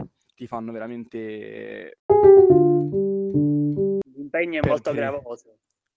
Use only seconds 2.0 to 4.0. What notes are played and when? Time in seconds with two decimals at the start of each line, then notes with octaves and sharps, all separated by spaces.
2.10 G#4
2.23 G4
2.37 F#4
2.49 D3 F4
2.92 G3
3.34 D3
3.76 G3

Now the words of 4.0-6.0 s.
L'impegno è molto gravoso.